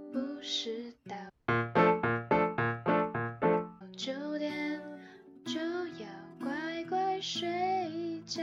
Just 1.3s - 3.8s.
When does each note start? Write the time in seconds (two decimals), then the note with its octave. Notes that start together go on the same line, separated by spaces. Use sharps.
1.48 A#2
1.75 F3 A3 D4 A4
2.03 A#2
2.31 F3 A3 D4 A4
2.58 A#2
2.86 F3 A3 D4 A4
3.15 A#2
3.42 F3 A3 D4 A4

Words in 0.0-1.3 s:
不是到